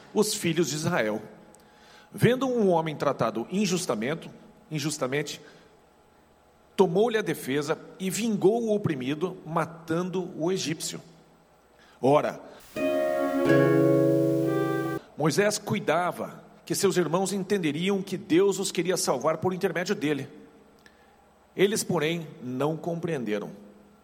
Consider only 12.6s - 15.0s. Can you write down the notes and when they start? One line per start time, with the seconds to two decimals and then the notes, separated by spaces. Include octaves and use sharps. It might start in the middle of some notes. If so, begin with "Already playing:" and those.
12.76 C#4 F4 D#5
13.45 C#3 E3 C#5
14.44 G4